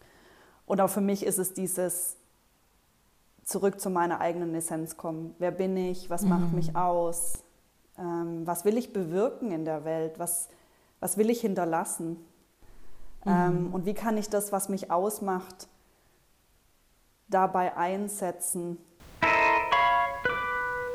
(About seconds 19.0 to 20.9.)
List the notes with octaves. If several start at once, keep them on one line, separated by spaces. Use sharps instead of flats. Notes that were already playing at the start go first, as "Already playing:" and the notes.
E4 A4 A#4 C5 D#5
C#5 F5 B5 C#6
B4 D6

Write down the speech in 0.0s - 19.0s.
Und auch für mich ist es dieses zurück zu meiner eigenen Essenz kommen. Wer bin ich? Was macht mhm. mich aus? Ähm, was will ich bewirken in der Welt? Was, was will ich hinterlassen? Mhm. Ähm, und wie kann ich das, was mich ausmacht, dabei einsetzen